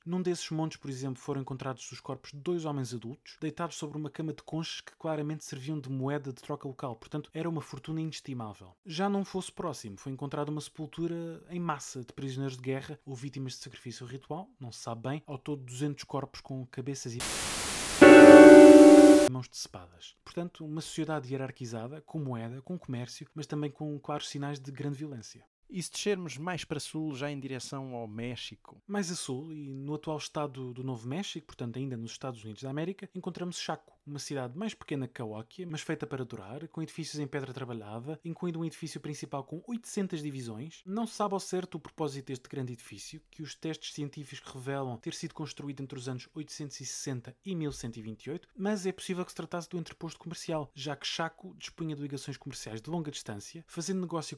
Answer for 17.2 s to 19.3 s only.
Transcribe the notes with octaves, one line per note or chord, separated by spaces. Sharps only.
D4 D#4 F#4 G4 A4 C#5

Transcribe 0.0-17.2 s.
Num desses montes, por exemplo, foram encontrados os corpos de dois homens adultos, deitados sobre uma cama de conchas que claramente serviam de moeda de troca local, portanto, era uma fortuna inestimável. Já não fosse próximo, foi encontrada uma sepultura em massa de prisioneiros de guerra ou vítimas de sacrifício ritual, não se sabe bem, ao todo 200 corpos com cabeças e